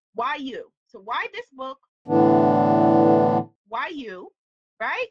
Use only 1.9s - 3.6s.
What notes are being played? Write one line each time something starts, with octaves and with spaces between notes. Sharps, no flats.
A2 D3 E3 B3 D4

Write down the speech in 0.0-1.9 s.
Why you? So, why this book?